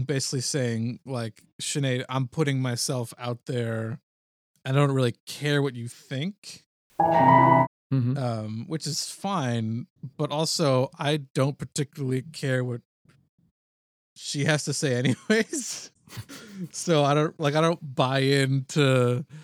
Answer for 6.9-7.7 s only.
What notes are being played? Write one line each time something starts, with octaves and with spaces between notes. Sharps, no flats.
E3 G#5
A#5
C3
B5
E3
B5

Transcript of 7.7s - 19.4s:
Mhm. um which is fine but also I don't particularly care what she has to say anyways so I don't like I don't buy into